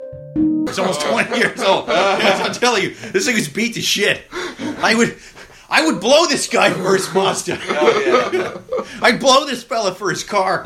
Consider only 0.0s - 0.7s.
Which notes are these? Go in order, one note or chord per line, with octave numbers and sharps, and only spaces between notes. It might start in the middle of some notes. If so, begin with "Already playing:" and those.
Already playing: C5 D5
D3
G3 A#3 D#4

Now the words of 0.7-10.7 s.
It's almost 20 years old. I'm telling you, this thing was beat to shit. I would. I would blow this guy for his Mazda. Oh yeah. I'd blow this fella for his car.